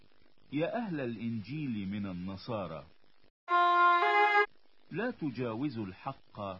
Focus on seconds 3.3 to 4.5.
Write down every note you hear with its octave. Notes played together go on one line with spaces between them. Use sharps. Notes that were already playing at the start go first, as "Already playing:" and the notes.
F4
G#4